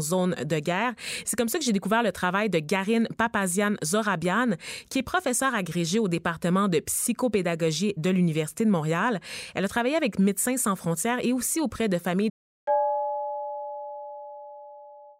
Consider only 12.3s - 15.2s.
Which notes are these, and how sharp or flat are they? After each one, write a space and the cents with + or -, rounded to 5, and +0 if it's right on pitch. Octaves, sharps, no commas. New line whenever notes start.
D5 +0 G#5 +30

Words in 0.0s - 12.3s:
zone de guerre. C'est comme ça que j'ai découvert le travail de Garine Papazian Zorabian, qui est professeure agrégée au département de psychopédagogie de l'Université de Montréal. Elle a travaillé avec Médecins sans frontières et aussi auprès de familles